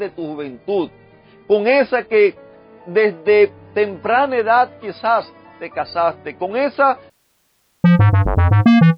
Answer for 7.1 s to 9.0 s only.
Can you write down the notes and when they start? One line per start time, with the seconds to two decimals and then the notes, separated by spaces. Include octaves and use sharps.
7.84 F3
7.99 G#2
8.13 G2
8.25 G1
8.37 F2
8.51 G#2
8.66 A#3
8.81 E3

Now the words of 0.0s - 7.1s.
de tu juventud, con esa que desde temprana edad quizás te casaste, con esa